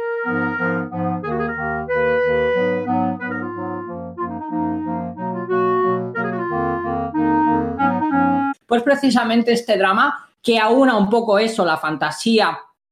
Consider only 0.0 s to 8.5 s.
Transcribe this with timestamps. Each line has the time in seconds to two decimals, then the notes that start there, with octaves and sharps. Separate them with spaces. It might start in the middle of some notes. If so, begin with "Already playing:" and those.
Already playing: A#4
0.24 G#2 F3 B3
0.58 G#2 F3 B3
0.90 G#2 F3 B3
1.23 D#2 D#3 A#3 G#4
1.31 F#4
1.40 G#4
1.47 A#4
1.56 D#2 D#3 A#3
1.89 D#2 D#3 A#3 B4
2.21 D#2 D#3 A#3
2.54 G#2 F#3 B3
2.86 G#2 F#3 B3
3.20 G#2 F#3 B3 B4
3.31 A#4
3.41 F4
3.52 G#2 F#3 B3
3.85 F#2 F3 A#3
4.17 F#2 F3 A#3 F4
4.29 D#4
4.40 D#4
4.50 F#2 F3 A#3 D#4
4.83 F#2 F3 A#3
5.16 B2 F#3 A#3 D#4
5.32 F4
5.49 B2 F#3 A#3 F#4
5.81 B2 F#3 A#3
6.14 B2 F#3 A#3 A#4
6.23 G#4
6.31 F#4
6.38 F4
6.47 F2 D#3 A#3
6.80 F2 D#3 A#3
7.13 F2 D#3 A#3 D#4
7.45 F2 D#3 A#3
7.78 G#2 F#3 B3 C#4
7.88 D#4
8.01 D#4
8.10 G#2 F#3 B3 C#4